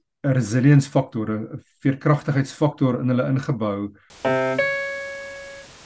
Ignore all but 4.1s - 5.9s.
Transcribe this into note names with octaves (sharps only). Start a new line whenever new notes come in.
C3
C#5